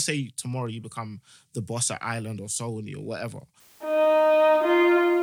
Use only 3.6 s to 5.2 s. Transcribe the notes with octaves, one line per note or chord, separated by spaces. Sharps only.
D#4
F4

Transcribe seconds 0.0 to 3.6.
say tomorrow you become the boss at island or sony or whatever